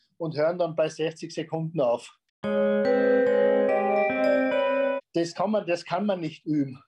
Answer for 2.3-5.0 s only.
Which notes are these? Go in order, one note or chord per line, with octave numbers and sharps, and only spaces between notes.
G#3 C#5
C4 B4
G#3 C#5
G4 D#5
D#5
C4
D5
B4 C#5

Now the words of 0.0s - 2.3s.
und hören dann bei 60 Sekunden auf.